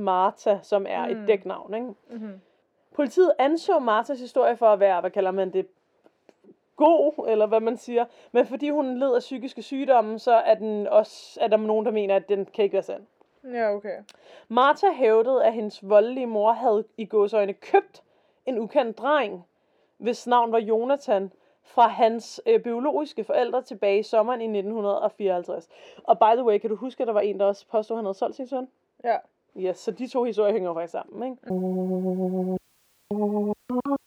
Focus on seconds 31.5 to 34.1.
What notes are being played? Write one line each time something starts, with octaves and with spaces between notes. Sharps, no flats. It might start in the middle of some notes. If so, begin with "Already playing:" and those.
Already playing: F#3
G#3
B3
C#4